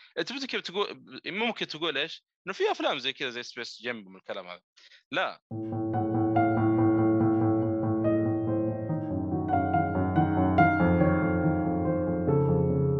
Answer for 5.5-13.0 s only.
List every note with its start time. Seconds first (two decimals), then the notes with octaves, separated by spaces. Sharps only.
5.51 A2
5.72 A2
5.93 A2 F#5
6.14 A2
6.35 A2 F5
6.57 A2
6.78 A2
6.98 A2
7.20 A2
7.41 A2
7.62 A2
7.83 A2
8.04 A2 D#5
8.25 A2
8.47 A2 C5
8.68 A2
8.89 D#3 D#4
9.10 F#2
9.31 D#3 F#4
9.48 F#5
9.52 F#2 F5
9.74 D#3 F5
9.95 F#2
10.16 D#3 F#5
10.37 F#2
10.58 D#3 F5
10.80 F2
11.00 D#3 C#5
11.22 F2
11.44 D#3
11.65 F2
11.85 D#3 C5
12.07 F2
12.27 C#3 A4
12.48 F2
12.70 C#3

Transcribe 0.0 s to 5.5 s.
أنت ممكن تقول ممكن تقول إيش؟ إنه في أفلام زي كذا زي Space Jam والكلام هذا لا